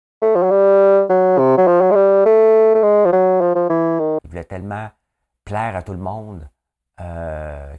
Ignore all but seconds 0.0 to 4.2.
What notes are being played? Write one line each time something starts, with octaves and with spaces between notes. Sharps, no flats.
A3
F3
F#3
G3
F#3
C3
F#3
F3
F#3
G#3
G3
A3
A3
G#3
F3
F#3
F3
F3
E3
D#3